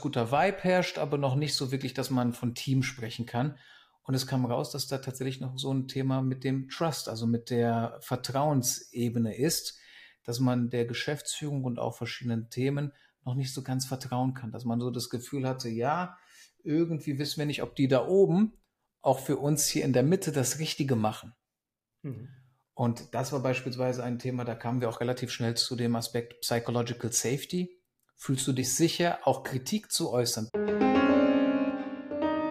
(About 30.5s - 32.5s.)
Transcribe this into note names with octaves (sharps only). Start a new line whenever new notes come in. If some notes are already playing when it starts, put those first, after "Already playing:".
G#3
G#3
C4
C#4
D4
D4
D#4